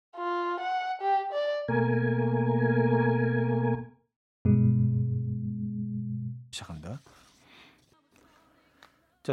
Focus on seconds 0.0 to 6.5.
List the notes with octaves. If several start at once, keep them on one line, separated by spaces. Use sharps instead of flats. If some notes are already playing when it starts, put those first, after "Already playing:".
F4
F#5
G4
D5
B2 A3 A#3 A#4 G#5
G2 B2 G#3